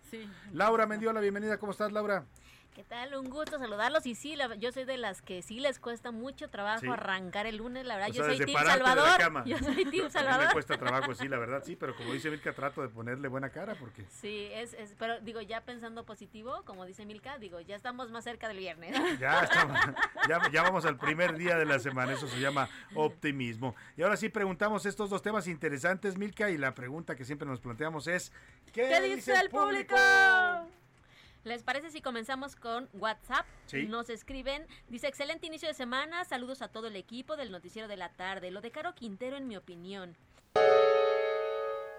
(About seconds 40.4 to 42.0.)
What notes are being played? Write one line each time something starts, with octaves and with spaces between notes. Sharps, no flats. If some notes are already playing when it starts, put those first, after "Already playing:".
G#4 A4 C#5 D#5 F#5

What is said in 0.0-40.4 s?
Sí. Laura Mendiola, bienvenida, ¿cómo estás, Laura? ¿Qué tal? Un gusto saludarlos. Y sí, yo soy de las que sí les cuesta mucho trabajo arrancar el lunes, la verdad. yo soy Team Salvador. Yo soy Team Salvador. me cuesta trabajo, sí, la verdad, sí, pero como dice Milka, trato de ponerle buena cara porque... Sí, es, es, pero digo, ya pensando positivo, como dice Milka, digo, ya estamos más cerca del viernes. Ya estamos, ya, ya vamos al primer día de la semana, eso se llama optimismo. Y ahora sí preguntamos estos dos temas interesantes, Milka, y la pregunta que siempre nos planteamos es, ¿qué, dice el público? ¿Les parece si comenzamos con WhatsApp? Sí. Nos escriben, dice, excelente inicio de semana, saludos a todo el equipo del noticiero de la tarde. Lo de Caro Quintero, en mi opinión,